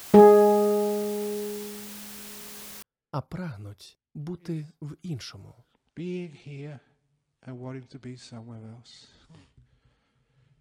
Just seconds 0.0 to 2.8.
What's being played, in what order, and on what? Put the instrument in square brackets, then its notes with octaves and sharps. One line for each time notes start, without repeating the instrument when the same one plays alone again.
[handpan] G#3 G#4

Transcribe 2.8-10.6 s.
а прагнуть бути в іншому. Being here and wanting to be somewhere else.